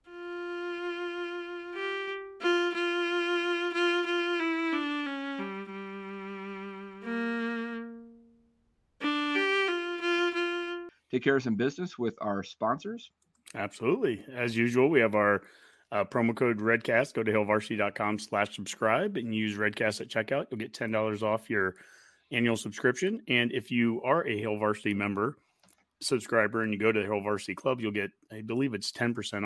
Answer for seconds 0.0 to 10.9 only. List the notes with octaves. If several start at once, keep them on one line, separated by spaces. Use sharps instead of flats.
F4
G4
F4
F4
F4
F4
E4
D4
C#4
G3
G3
A#3
D4
G4
F4
F4
F4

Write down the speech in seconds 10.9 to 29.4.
take care of some business with our sponsors? Absolutely. As usual, we have our uh, promo code REDCAST. Go to hailvarsity.com slash subscribe and use REDCAST at checkout. You'll get $10 off your annual subscription. And if you are a Hail Varsity member, subscriber, and you go to the Hail Varsity Club, you'll get, I believe it's 10%